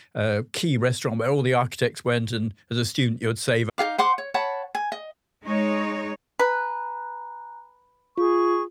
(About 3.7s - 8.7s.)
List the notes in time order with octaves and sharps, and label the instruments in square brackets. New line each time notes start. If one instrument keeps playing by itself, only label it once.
[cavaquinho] D#4 A4 F5 D6
C5 F#5 C6 D6
C#5
C#5 F#5 A5 B5
G#5
D#5
[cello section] G#3 D#4 C#5
[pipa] B4 [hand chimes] G#5 A#5 F#6
[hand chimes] F4 [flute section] G#4 C#6